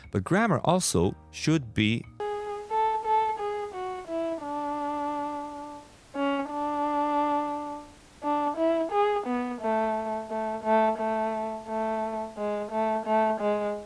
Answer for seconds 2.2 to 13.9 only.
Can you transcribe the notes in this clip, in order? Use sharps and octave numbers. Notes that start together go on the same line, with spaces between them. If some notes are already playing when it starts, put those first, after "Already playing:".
Already playing: G#4
A4
A4
G#4
F#4
E4
D4
C#4
D4
D4
E4
G#4
B3
A3
A3
A3
A3
A3
G#3
A3
A3
G#3